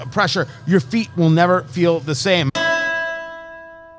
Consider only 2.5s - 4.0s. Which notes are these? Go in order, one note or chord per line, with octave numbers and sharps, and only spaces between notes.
E4